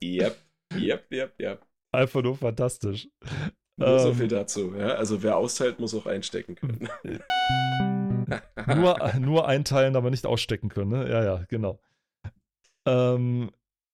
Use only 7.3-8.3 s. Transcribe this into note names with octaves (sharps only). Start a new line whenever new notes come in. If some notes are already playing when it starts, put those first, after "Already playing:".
Already playing: F#5
C3
G3
B2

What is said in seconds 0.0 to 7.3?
Yep, yep, yep, yep. Einfach nur fantastisch. Nur ähm, so viel dazu. Ja? Also wer austeilt, muss auch einstecken können.